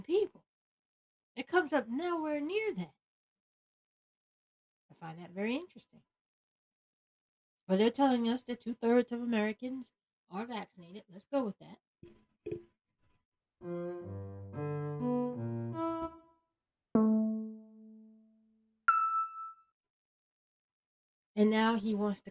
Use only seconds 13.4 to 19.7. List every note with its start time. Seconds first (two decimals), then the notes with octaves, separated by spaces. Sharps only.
13.63 F3
14.05 G2
14.54 D3
15.01 B3
15.37 A#2
15.75 E4
16.95 A3
18.88 E6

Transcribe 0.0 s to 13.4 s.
people. It comes up nowhere near that. I find that very interesting. But they're telling us that two thirds of Americans are vaccinated. Let's go with that.